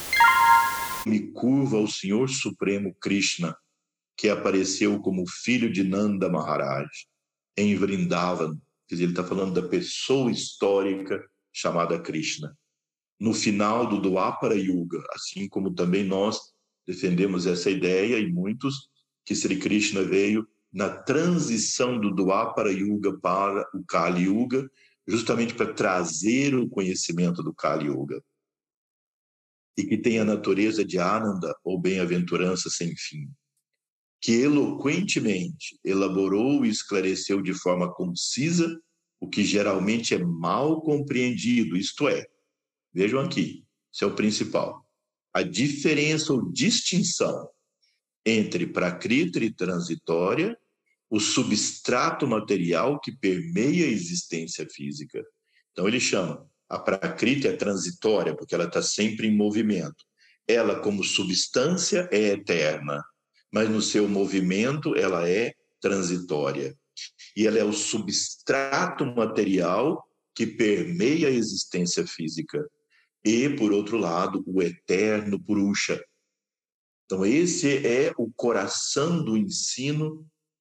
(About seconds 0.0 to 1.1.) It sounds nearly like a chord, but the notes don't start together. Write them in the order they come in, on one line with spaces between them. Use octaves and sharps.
C7 G#6 A#5 F6 C6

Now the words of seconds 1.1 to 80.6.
me curvo ao Senhor Supremo Krishna, que apareceu como filho de Nanda Maharaj em Vrindavan. Quer dizer, ele está falando da pessoa histórica chamada Krishna. No final do Dwapara Yuga, assim como também nós defendemos essa ideia e muitos, que Sri Krishna veio na transição do Dwapara Yuga para o Kali Yuga, justamente para trazer o conhecimento do Kali Yuga. E que tem a natureza de Ananda, ou bem-aventurança sem fim, que eloquentemente elaborou e esclareceu de forma concisa o que geralmente é mal compreendido, isto é, vejam aqui, isso é o principal, a diferença ou distinção entre prakriti e transitória, o substrato material que permeia a existência física. Então ele chama a prakriti é transitória, porque ela está sempre em movimento. Ela, como substância, é eterna, mas no seu movimento ela é transitória. E ela é o substrato material que permeia a existência física. E, por outro lado, o eterno Purusha. Então, esse é o coração do ensino